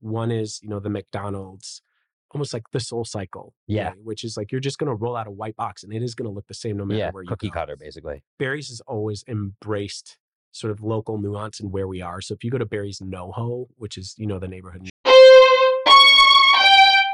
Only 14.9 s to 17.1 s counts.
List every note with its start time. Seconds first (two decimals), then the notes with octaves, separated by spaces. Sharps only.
15.07 C5
15.88 C#6
16.57 G5